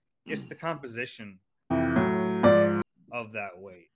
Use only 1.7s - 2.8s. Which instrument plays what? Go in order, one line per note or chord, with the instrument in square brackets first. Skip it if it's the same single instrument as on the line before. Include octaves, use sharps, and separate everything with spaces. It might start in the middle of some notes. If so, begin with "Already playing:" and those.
Already playing: [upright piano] F2 C3 E3
A2 F#3
G#2 F3 D5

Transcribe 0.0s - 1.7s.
it's the composition